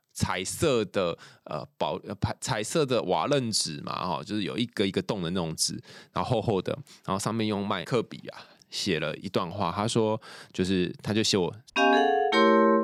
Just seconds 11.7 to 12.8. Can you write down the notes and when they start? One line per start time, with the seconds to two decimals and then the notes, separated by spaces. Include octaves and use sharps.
11.76 B3 C#4 G4 D#5 F5 G#5
11.93 G#4 A4 F5 F#5
12.32 A3 E4 G4 A#4 C#5 C6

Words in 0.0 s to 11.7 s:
彩色的呃宝彩彩色的瓦楞纸嘛哈，就是有一个一个洞的那种纸，然后厚厚的，然后上面用麦克笔啊写了一段话。他说，就是他就写我